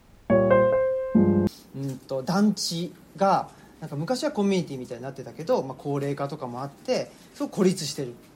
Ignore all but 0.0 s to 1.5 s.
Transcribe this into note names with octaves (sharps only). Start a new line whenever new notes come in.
A#2 G3 C#5
C5
C5
G2 F3 G#3